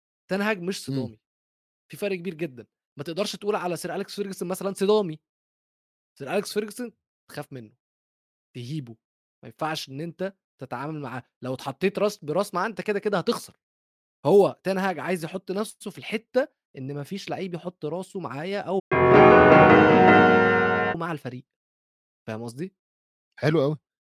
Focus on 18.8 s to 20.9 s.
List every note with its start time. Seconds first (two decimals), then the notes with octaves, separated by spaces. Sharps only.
18.92 F1 F#4
19.11 D#2 D#3 F#3 G#4
19.30 F1 B4
19.41 B4
19.50 D#2 D#3 F#3 A#4
19.69 G#2 A#4
19.89 F#3 B3 A#4
20.08 G#2 A#4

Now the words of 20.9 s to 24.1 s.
مع الفريق. فاهم قصدي؟ حلو قوي